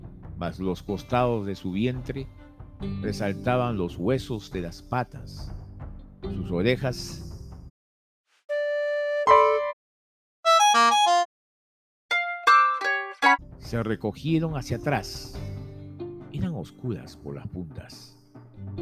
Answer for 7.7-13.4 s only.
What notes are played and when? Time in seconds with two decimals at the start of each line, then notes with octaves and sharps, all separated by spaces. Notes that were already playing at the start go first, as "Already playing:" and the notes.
8.49 D5
9.27 A4 D5 B5 C6
10.46 E5
10.60 G#5
10.74 A#3
10.91 G#5
11.07 F4
12.11 F5
12.47 C5 D6 E6 F#6
12.81 G4 C#5
13.22 C#4 C#5 F#5 B5